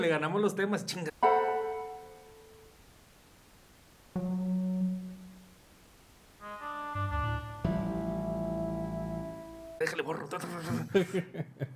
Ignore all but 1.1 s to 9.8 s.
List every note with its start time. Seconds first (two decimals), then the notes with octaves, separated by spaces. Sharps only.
1.23 A4 C5 F#5 B5
4.16 F#3
6.42 G#3
6.61 D4
6.95 G2 D4
7.11 D2 D4
7.23 A2
7.64 A1 F3 G3 E4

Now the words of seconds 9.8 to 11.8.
déjale borro.